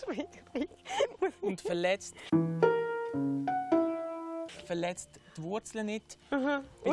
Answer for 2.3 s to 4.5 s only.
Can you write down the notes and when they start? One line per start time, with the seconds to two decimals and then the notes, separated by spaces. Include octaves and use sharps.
2.32 E3
2.63 A#4
3.14 C#3
3.47 F#5
3.72 E4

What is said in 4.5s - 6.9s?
verletzt die Wurzeln nicht bei